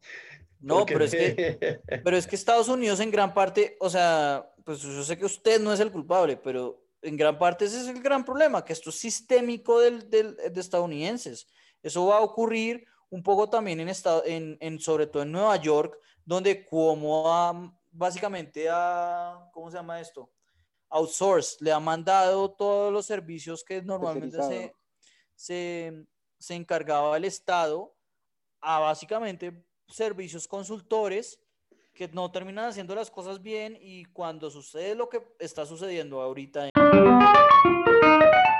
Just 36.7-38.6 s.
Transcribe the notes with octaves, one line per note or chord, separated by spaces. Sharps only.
D4
G3
B3
G#4
D5
C#6
F4
A#4
D#4
D#5
F#5
A5